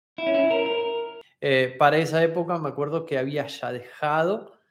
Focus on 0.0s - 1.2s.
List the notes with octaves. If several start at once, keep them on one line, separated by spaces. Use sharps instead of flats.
E4
C#4
E4
A#4
A#4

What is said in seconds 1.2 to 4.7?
eh, para esa época me acuerdo que había ya dejado